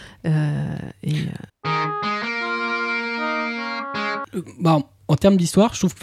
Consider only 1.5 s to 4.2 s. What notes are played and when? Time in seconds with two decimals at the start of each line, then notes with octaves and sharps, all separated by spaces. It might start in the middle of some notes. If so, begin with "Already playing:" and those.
1.65 D#3 G#4
2.03 G#3
2.23 A#3
2.42 F4
3.19 D#4
3.58 C#4
3.95 G#3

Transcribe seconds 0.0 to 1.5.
Et,